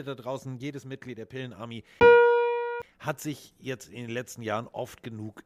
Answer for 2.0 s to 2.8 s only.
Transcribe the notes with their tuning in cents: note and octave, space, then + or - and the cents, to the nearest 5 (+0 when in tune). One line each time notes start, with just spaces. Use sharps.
A#4 +35